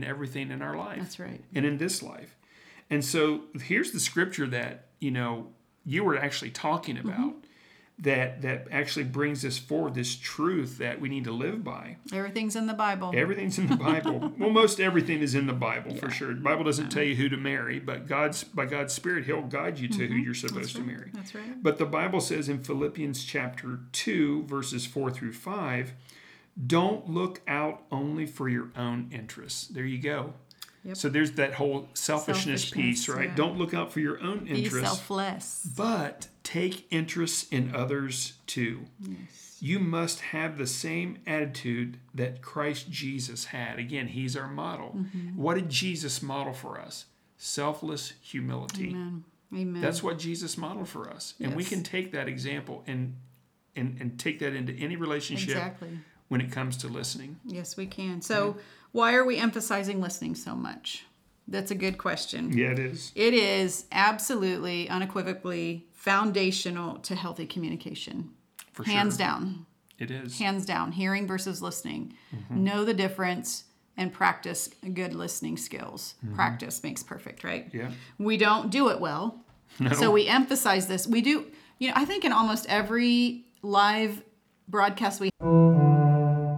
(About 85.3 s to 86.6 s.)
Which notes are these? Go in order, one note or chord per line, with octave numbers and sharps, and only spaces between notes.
E3
D3